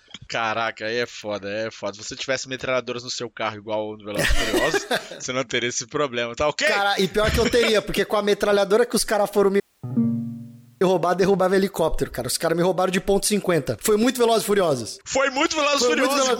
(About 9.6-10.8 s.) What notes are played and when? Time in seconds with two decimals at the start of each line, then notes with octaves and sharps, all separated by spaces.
9.83 B2
9.90 C#3
9.97 A#3
10.03 A#2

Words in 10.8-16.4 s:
roubar, derrubava helicóptero, cara. Os caras me roubaram de ponto .50. Foi muito Velozes e Furiosos. Foi muito Velozes e muito Furiosos.